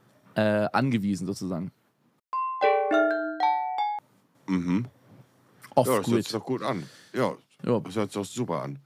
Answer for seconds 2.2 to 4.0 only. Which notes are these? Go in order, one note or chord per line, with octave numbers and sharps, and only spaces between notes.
C6
G#4 A4 D5 G5
D#4 E5 F6
G6
F#5 A5
G#5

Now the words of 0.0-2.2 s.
äh, angewiesen sozusagen.